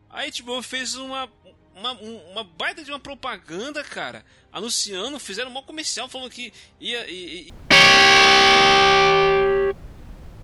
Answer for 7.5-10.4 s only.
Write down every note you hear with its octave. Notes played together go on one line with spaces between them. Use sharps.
G4 C#5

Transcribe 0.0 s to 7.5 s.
a HBO fez uma uma, uma baita de uma propaganda, cara, anunciando, fizeram um comercial falando que ia, ia,